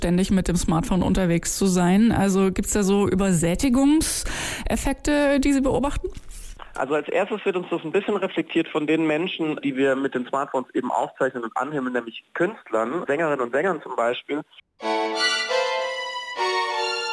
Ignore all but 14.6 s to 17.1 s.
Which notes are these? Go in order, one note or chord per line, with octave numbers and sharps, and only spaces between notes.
A3 E4 C#5 F#5
D6 F6 F#6 B6
B4 C5 E5 F5 A5 B5
B5
F#4 A#4 D5 A#5 C#6
A5 F6